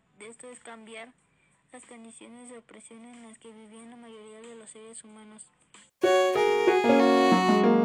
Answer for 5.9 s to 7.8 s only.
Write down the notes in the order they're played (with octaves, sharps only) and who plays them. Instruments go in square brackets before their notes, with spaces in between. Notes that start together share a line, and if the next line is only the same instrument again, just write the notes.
[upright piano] F#4 [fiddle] C#5
[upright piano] G#4 [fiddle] A#4
[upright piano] F#4 [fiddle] G#4
[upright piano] A#3
C#4
[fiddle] F#4
[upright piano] F#3
G#3
A#3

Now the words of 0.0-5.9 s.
esto es cambiar las condiciones de opresión en las que vivían la mayoría de los seres humanos